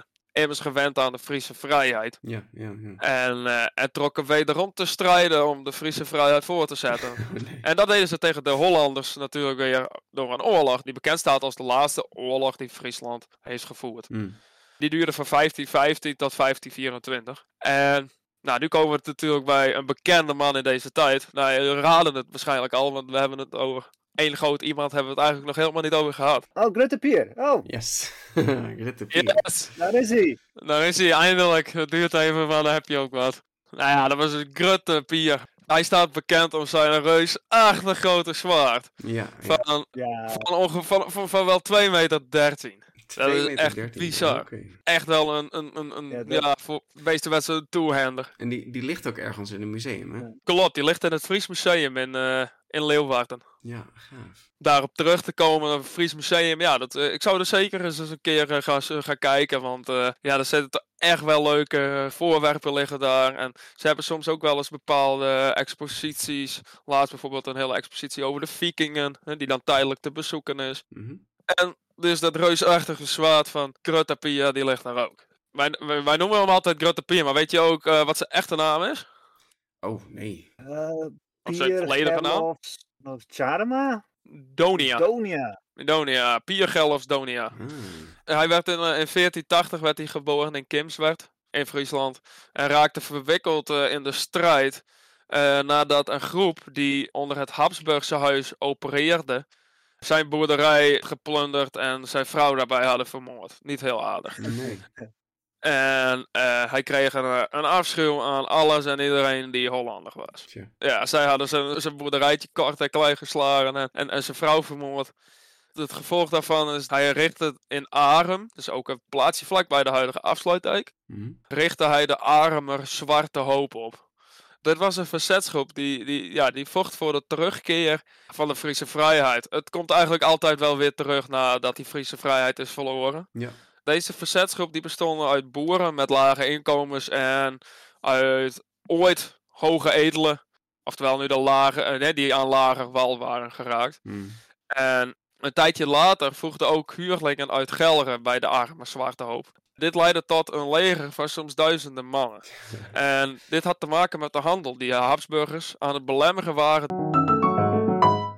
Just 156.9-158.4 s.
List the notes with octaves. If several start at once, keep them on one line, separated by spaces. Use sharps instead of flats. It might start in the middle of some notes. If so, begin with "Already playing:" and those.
Already playing: F#3
D#3
F#2 E6
A3 E6
F#3 C#6
G#2
A3
F#3
G#2 B5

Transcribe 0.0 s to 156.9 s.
immers gewend aan de Friese vrijheid. Ja, ja, ja. En, eh en trokken wederom te strijden om de Friese vrijheid voor te zetten. Nee. En dat deden ze tegen de Hollanders natuurlijk weer door een oorlog. Die bekend staat als de laatste oorlog die Friesland heeft gevoerd. Mm. Die duurde van 1515 tot 1524. En nou, nu komen we natuurlijk bij een bekende man in deze tijd. Nou, je raden het waarschijnlijk al, want we hebben het over één groot iemand hebben we het eigenlijk nog helemaal niet over gehad. Oh, Grutte Pier. Oh, Yes. Gritte Pier. Yes! daar is hij. Daar is hij eindelijk. Het duurt even, maar dan heb je ook wat. Nou ja, dat was een Grutte Pier. Hij staat bekend om zijn reusachtig grote zwaard. Ja, ja. Van, Ja, van, onge- van, van, van wel 2 meter 13. Dat is 2 meter echt 13. bizar. Echt wel een, een, een, een Ja, voor de meeste wedstrijden een toehander. En die, die ligt ook ergens in een museum, hè? Klopt, die ligt in het Fries Museum in, eh, in Leeuwarden. Ja, gaaf. Daarop terug te komen, een Fries Museum, ja, dat, eh, ik zou er zeker eens eens een keer eh, gaan, gaan kijken. Want eh, ja, er zitten echt wel leuke voorwerpen liggen daar. En ze hebben soms ook wel eens bepaalde exposities. Laatst bijvoorbeeld een hele expositie over de vikingen, hè, die dan tijdelijk te bezoeken is. Mhm. En dus dat reusachtige zwaard van Grotapia, die ligt daar ook. Wij, wij, wij noemen hem altijd Grotapia, maar weet je ook eh, wat zijn echte naam is? Oh, nee. eh Of zijn Pier, volledige naam? Of Charma? Donia. Donia. Donia, Pier Gelfs Donia. Ah. Hij werd in, eh, in 1480 werd hij geboren in Kimswerd in Friesland. En raakte verwikkeld eh, in de strijd. eh, nadat een groep die onder het Habsburgse huis opereerde. Zijn boerderij geplunderd en zijn vrouw daarbij hadden vermoord. Niet heel aardig. Nee. En eh, hij kreeg een, eh, een afschuw aan alles en iedereen die Hollander was. Tja. Ja, zij hadden zijn, zijn boerderijtje kort en klein geslagen en, en, en zijn vrouw vermoord. Het gevolg daarvan is, hij richtte in Arem, dus ook een plaatsje vlakbij de huidige afsluitdijk, Mhm. richtte hij de Aremer Zwarte Hoop op. Dit was een verzetsgroep die, die, ja, die vocht voor de terugkeer van de Friese vrijheid. Het komt eigenlijk altijd wel weer terug nadat die Friese vrijheid is verloren. Ja. Deze verzetsgroep die bestonden uit boeren met lage inkomens en uit ooit hoge edelen. Oftewel nu de lage, eh, nee, die aan lager wal waren geraakt. Mhm. En een tijdje later voegden ook huurlingen uit Gelre bij de arme Zwarte Hoop. Dit leidde tot een leger van soms duizenden mannen. En dit had te maken met de handel die de Habsburgers aan het belemmeren waren